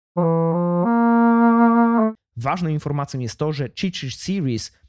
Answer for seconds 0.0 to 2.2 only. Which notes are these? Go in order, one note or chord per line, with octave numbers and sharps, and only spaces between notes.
F3
E3
F3
A#3
A3